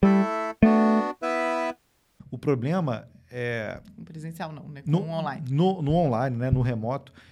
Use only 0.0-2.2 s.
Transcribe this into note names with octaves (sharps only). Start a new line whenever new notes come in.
G3 A3 E4 A4 E5
A3 B3 D4 F#4
B3 E4 B4 E5